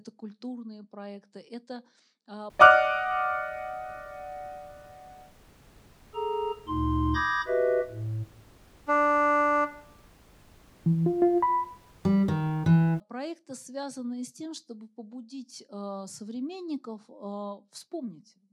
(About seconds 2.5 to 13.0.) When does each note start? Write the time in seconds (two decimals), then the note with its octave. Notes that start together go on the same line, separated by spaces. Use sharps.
2.59 D5 D#5 F#5 D6 F6 F#6
6.15 G#4 A4 A#5
6.67 D2 A#2 D#4 C6
7.15 B5 D6 D#6 G6 G#6 A#6
7.47 F#4 G4 B4 D#5 E5
7.90 A2
8.88 D4
10.86 E3
11.06 F4
11.22 F4
11.42 B5
12.05 G3
12.28 D#3
12.66 E3